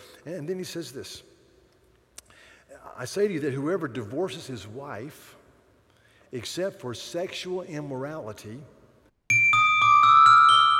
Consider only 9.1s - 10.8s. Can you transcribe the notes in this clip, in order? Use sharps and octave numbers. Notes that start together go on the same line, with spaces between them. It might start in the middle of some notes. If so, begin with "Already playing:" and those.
D7
D#6
D6
E6
F6
G7